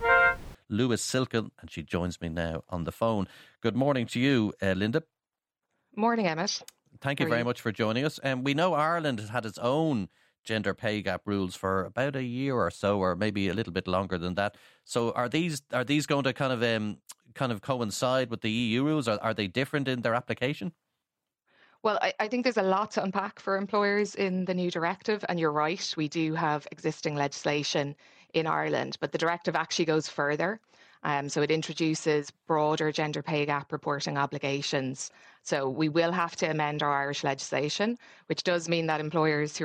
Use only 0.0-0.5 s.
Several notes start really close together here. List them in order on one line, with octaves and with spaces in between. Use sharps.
A#4 F5 C5